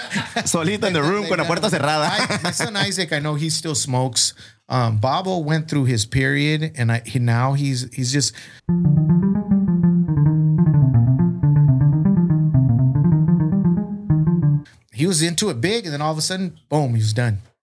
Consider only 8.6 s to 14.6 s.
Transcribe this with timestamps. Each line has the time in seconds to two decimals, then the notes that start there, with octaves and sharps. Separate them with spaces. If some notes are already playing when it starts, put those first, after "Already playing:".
8.69 F3
8.85 D3
8.97 D#3
9.09 F3
9.23 G3
9.35 G#3
9.51 G3
9.68 F3
9.83 F3
10.08 D#3
10.17 D3
10.26 D#3
10.58 F3
10.66 D#3
10.74 D3
10.82 C3
10.94 A#2
11.07 C3
11.19 F3
11.43 D3
11.56 D3
11.68 C3
11.81 D3
11.93 D#3
12.05 G3
12.17 F3
12.30 D#3
12.54 C3
12.69 A#2
12.79 C3
12.95 D3
13.04 F3
13.12 D#3
13.28 F3
13.40 D#3
13.52 G3
13.65 F3
13.77 G#3
14.10 D#3
14.27 F3
14.42 D3